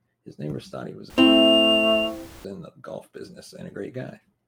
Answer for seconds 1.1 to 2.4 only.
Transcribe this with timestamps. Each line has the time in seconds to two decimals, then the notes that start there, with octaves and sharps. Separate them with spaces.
1.18 A3 C4 E4 F7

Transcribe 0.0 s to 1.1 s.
His neighbors thought he was